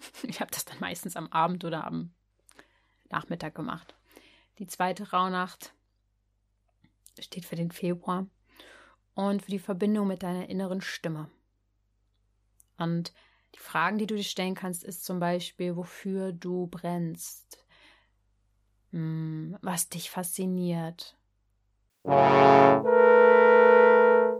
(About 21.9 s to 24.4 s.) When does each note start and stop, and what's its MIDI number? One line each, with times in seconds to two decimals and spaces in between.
22.07 22.76 42
22.07 22.76 45
22.07 22.76 49
22.85 24.37 57
22.85 24.37 70
22.85 24.37 71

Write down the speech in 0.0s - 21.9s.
Ich habe das dann meistens am Abend oder am Nachmittag gemacht. Die zweite Rauhnacht steht für den Februar und für die Verbindung mit deiner inneren Stimme. Und die Fragen, die du dir stellen kannst, ist zum Beispiel, wofür du brennst, hm, was dich fasziniert,